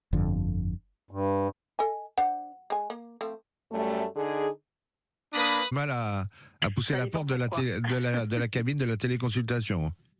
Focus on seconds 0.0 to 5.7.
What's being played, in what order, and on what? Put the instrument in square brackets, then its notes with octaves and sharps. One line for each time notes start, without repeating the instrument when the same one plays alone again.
[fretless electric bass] G1 F2 D3
[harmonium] G2
[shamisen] A4 D#5 G#5
[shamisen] D4 C5 [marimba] F#5
[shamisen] G#3 G#5
A#3
F3 A3 C4
[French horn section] F#2 G3 A3
D3 D#4 G#4
[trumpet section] A#3 D4 [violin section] B4 B5 D#6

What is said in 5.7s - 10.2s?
mal à, à pousser Ça la porte de la, télé- de, la, de la cabine de la téléconsultation.